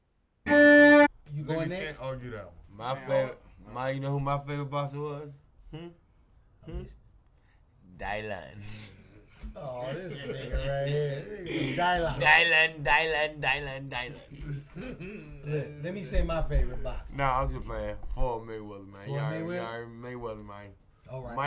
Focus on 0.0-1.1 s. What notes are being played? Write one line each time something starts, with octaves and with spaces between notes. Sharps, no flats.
D4